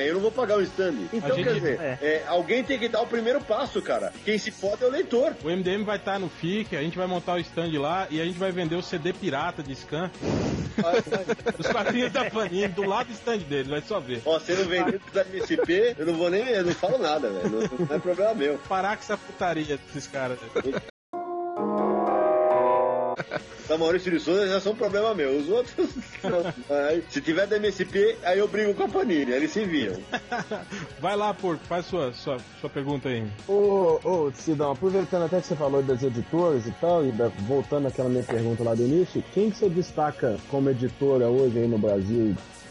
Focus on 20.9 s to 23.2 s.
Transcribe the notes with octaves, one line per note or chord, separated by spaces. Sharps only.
F4
D#3 G#3
E3 F4 F#4 C#5
G4 C5 D#5
B2 B4 C5 A5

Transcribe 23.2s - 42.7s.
Da Maurício de Souza já são problema meu. Os outros. Aí, se tiver da MSP, aí eu brigo com a Panini. Eles se viam. Vai lá, Porco, faz sua, sua, sua pergunta aí. Ô, ô, Sidão, aproveitando até que você falou das editoras e tal, e da- voltando àquela minha pergunta lá do início, quem que você destaca como editora hoje aí no Brasil,